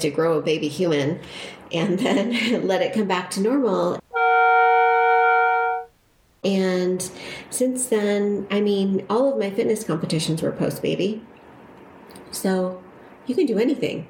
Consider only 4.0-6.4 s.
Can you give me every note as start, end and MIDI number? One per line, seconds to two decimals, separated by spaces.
4.14 5.82 70
4.14 5.82 78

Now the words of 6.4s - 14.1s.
And since then, I mean, all of my fitness competitions were post baby. So you can do anything.